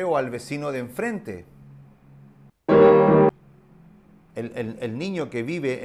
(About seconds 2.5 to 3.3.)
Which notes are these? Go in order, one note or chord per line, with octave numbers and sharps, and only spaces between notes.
D#3 G3 A#3 C#5
D#3 G3 A#3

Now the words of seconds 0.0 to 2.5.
o al vecino de enfrente.